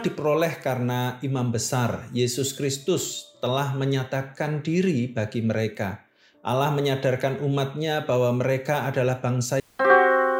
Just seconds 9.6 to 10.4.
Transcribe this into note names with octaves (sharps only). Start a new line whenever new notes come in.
C4
G4
F#4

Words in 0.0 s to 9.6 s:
diperoleh karena imam besar, Yesus Kristus, telah menyatakan diri bagi mereka. Allah menyadarkan umatnya bahwa mereka adalah bangsa